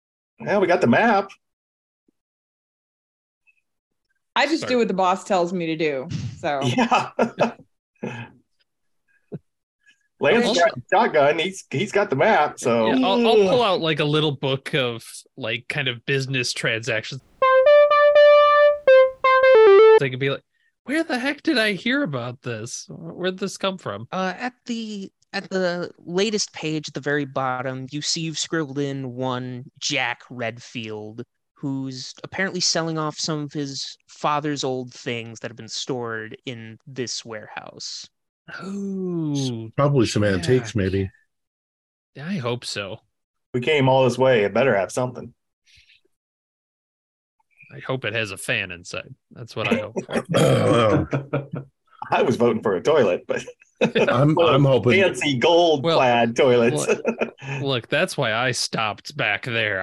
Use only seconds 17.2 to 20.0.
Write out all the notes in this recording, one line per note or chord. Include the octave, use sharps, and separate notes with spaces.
C5
D5
D5
D5
C5
C5
C5
A4
G4
A4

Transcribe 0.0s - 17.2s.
Yeah, we got the map. I just Sorry. do what the boss tells me to do. So Yeah. Lance Also- got the shotgun. He's he's got the map. So Yeah, I'll, I'll pull out like a little book of like kind of business transactions.